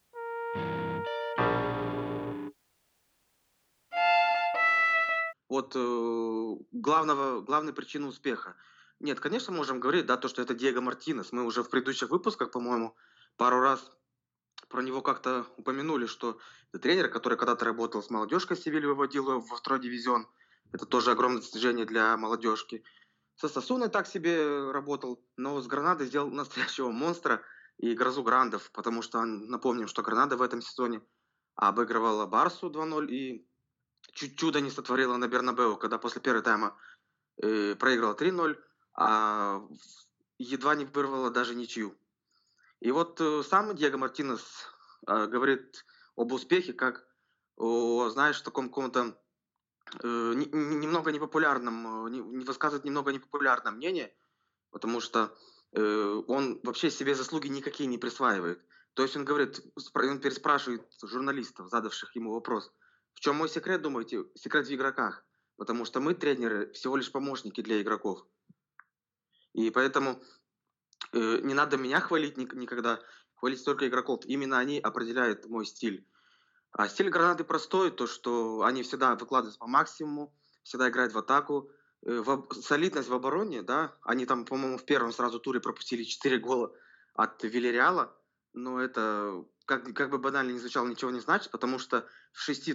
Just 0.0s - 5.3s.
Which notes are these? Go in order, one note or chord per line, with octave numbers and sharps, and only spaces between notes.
A#4
G2 A#2 E3
D5
A#1 B2 G3 D4 G4 G#4
F5 A5
E5